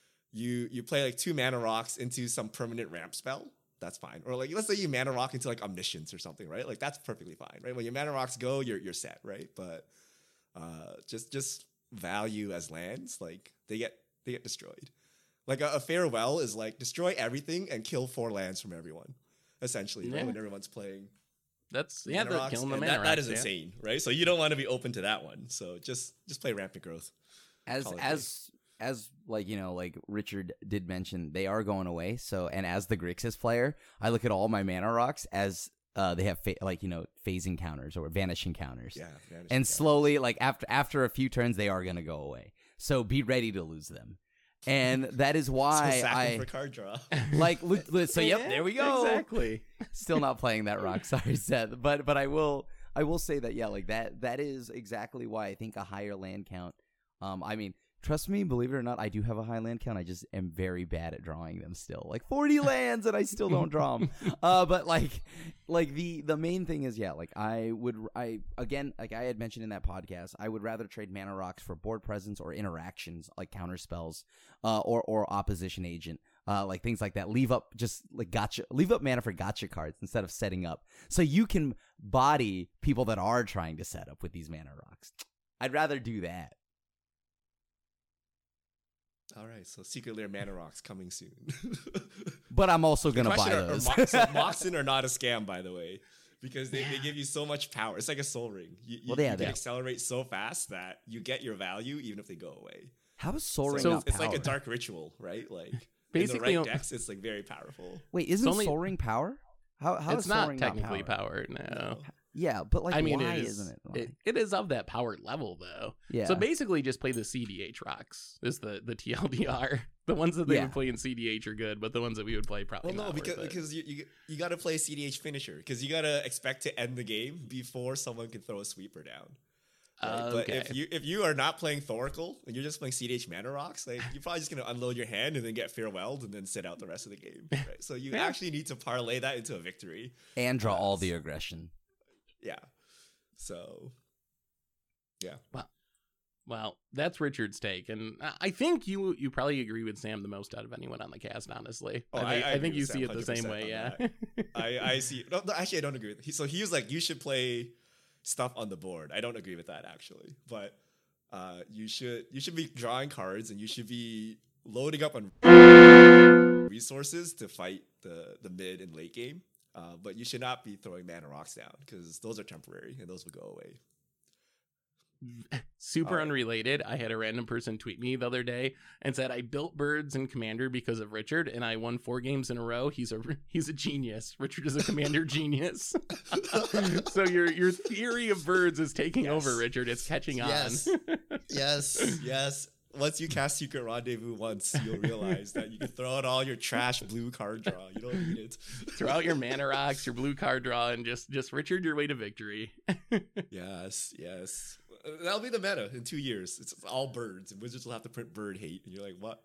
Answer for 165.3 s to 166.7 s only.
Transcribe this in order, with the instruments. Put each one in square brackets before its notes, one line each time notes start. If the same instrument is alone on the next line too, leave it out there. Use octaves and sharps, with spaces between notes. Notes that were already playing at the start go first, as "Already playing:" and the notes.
[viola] F3 B3